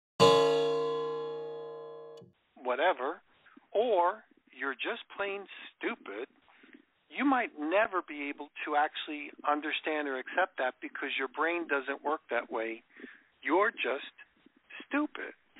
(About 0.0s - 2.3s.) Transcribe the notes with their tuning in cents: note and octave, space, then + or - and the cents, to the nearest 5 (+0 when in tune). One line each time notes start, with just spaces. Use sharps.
D#3 -15 C#4 +20 F4 -35